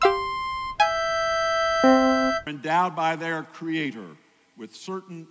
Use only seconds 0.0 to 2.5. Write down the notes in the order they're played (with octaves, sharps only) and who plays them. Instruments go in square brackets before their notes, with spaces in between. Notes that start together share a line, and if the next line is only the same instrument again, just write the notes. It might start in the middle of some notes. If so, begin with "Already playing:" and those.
[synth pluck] G4 F5 E6 [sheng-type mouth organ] C6
[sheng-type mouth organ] E5 G6 [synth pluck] G#5
[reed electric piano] C4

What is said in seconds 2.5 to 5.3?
endowed by their Creator with certain